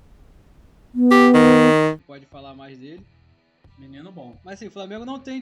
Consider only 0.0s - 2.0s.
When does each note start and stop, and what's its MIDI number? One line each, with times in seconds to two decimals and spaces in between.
0.95 1.69 59
1.11 1.28 67
1.34 1.89 51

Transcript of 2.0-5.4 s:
pode falar mais dele. Menino bom. Mas assim, o Flamengo não tem